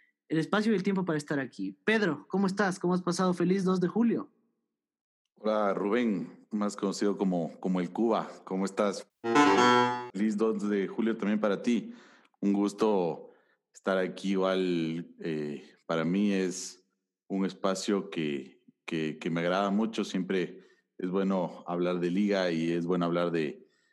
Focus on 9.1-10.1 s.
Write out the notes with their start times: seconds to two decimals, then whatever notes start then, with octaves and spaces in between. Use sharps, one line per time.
9.24 A#2
9.35 D3
9.46 G2
9.57 B2